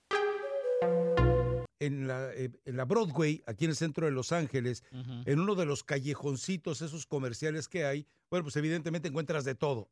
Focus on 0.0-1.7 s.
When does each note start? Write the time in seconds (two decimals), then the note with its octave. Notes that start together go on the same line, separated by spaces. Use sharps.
0.11 G4 G#4 G5
0.43 C#5
0.63 B4
0.82 F3
1.17 B1 F4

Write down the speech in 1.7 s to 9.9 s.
en, la, eh, en la Broadway, aquí en el centro de Los Ángeles, en uno de los callejoncitos, esos comerciales que hay, bueno, pues evidentemente encuentras de todo,